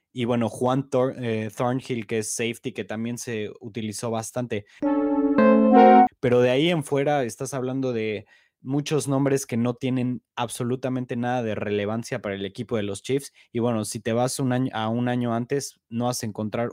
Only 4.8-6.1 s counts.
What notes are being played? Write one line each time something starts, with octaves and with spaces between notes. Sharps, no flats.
C#4 D4 A4
A3 C5
C4 F#4 A#4 F#5